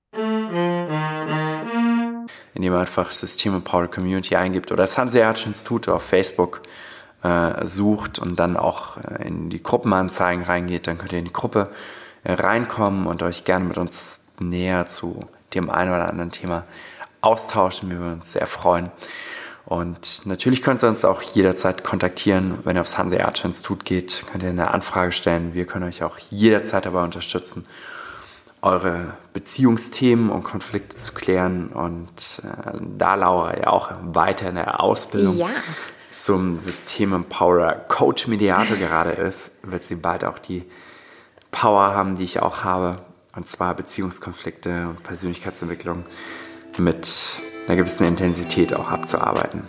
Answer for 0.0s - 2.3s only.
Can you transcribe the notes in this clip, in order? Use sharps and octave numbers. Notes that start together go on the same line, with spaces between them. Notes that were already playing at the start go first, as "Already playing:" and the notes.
A3
F3
D#3
D#3
A#3